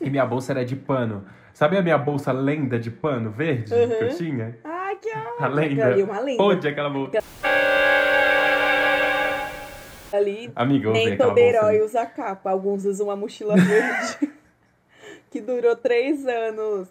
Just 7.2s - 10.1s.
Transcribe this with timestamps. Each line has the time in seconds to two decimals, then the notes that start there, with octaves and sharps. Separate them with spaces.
7.44 D#3 C#4 D4 G4 C5 C#5